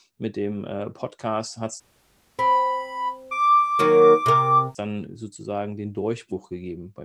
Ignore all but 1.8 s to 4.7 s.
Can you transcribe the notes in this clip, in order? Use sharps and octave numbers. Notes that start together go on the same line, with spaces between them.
C4 B5
D6
D#3 F#3 A#3
C3 A#4